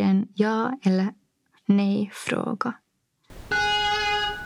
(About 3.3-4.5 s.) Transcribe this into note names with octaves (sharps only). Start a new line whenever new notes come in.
G#4 F#6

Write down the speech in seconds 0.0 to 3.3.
en ja eller nej-fråga.